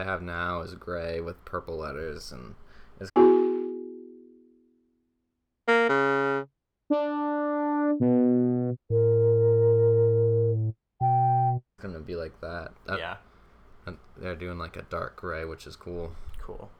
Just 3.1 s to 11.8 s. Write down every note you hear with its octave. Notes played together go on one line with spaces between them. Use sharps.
B3 E4 F#4 G#4
A#3
C#3
D4
B2
A2 A#4
B2 G5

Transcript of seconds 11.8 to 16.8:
gonna be like that. That- yeah. and They're doing like a dark gray, which is cool. Cool.